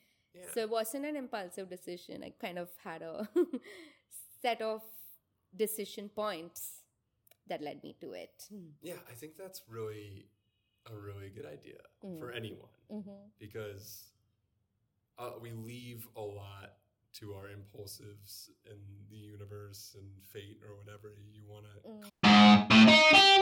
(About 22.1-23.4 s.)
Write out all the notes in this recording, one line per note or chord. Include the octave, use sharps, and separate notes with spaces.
G#2
A2
D#4
G4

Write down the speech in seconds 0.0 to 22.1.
Yeah. So it wasn't an impulsive decision. I kind of had a set of decision points that led me to it. Yeah, I think that's really a really good idea Mm. for anyone Mm-hmm. because uh, we leave a lot to our impulsives in the universe and fate or whatever you want to Mm-hmm.